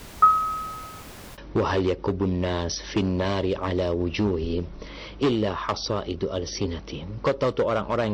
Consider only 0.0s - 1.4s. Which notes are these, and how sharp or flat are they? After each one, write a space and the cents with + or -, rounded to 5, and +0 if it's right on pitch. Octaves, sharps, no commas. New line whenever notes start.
D#6 +40